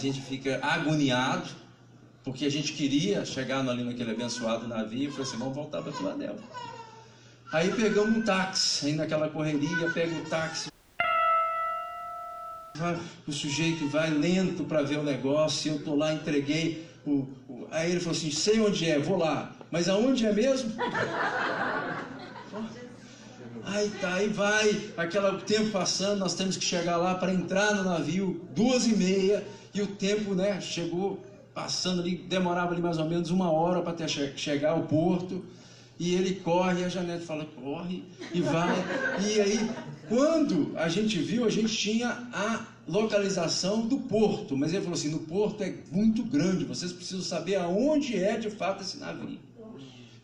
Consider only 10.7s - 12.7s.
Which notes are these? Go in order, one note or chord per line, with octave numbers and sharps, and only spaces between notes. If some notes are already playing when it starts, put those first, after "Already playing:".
E5 F5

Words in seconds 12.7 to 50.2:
vai, o sujeito vai lento para ver o negócio, eu tô lá, entreguei o, o, aí ele falou assim: sei onde é, vou lá. Mas aonde é mesmo? Aí tá, aí vai, aquele tempo passando, nós temos que chegar lá para entrar no navio, duas e meia, e o tempo, né, chegou passando ali, demorava ali mais ou menos uma hora para chegar ao porto, e ele corre, a Janete fala, corre, e vai, e aí, quando a gente viu, a gente tinha a localização do porto, mas ele falou assim: no porto é muito grande, vocês precisam saber aonde é de fato esse navio.